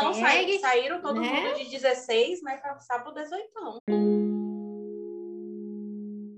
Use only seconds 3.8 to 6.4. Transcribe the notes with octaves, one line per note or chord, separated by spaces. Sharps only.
G#3 F4 G#4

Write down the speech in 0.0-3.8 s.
segue. saíram todo né? mundo de 16, né, pra passar pro 18.